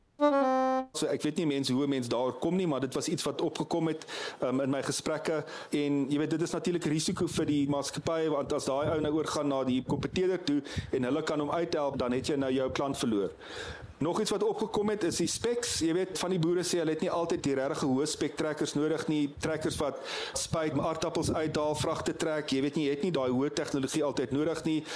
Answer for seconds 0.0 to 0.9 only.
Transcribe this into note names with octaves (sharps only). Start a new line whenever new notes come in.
D4
C#4
C4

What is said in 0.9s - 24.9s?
So ek weet nie mense hoe mense daar kom nie, maar dit was iets wat opgekom het um, in my gesprekke en jy weet dit is natuurlik risiko vir die maatskappye want as daai ou nou oorgaan na die kompeteerder toe en hulle kan hom uithelp, dan het jy nou jou klant verloor. Nog iets wat opgekom het is die specs. Jy weet van die boere sê hulle het nie altyd die regte hoë spek trekkers nodig nie. Trekkers wat spuit aardappels uitdaal, vragte trek. Jy weet nie jy het nie daai hoë tegnologie altyd nodig nie.